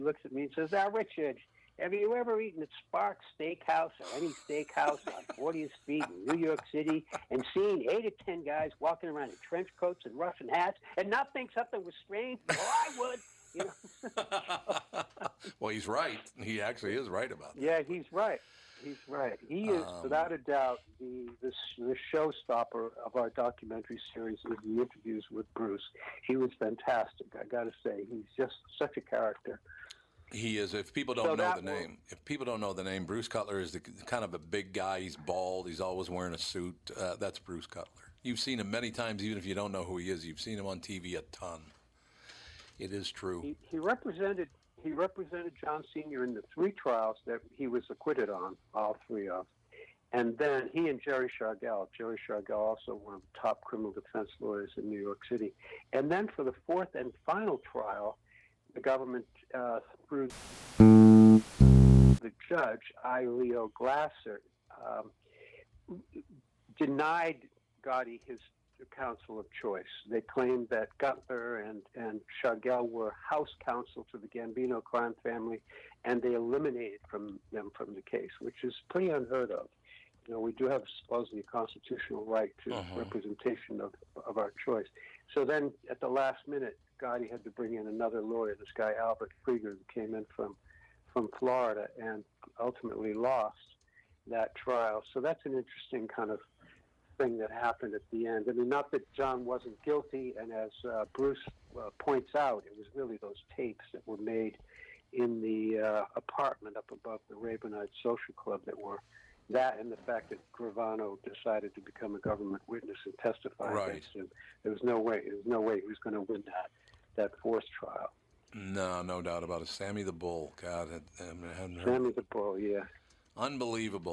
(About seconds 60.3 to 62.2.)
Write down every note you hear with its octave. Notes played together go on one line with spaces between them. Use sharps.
A2
C2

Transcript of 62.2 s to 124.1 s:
the judge, I. Leo Glasser, um, denied Gotti his counsel of choice. They claimed that Cutler and, and Shargel were house counsel to the Gambino crime family, and they eliminated from them from the case, which is pretty unheard of. You know, we do have supposedly a constitutional right to Uh-huh. representation of, of our choice. So then, at the last minute, Gotti had to bring in another lawyer, this guy Albert Krieger, who came in from from Florida and ultimately lost that trial. So that's an interesting kind of thing that happened at the end. I mean, not that John wasn't guilty, and as uh, Bruce uh, points out, it was really those tapes that were made in the uh, apartment up above the Ravenite Social Club that were that, and the fact that Gravano decided to become a government witness and testify Right. against him. There was no way. There was no way he was going to win that that fourth trial. No, no doubt about it. Sammy the Bull. God, I, I hadn't heard. Sammy the Bull, yeah. Unbelievable.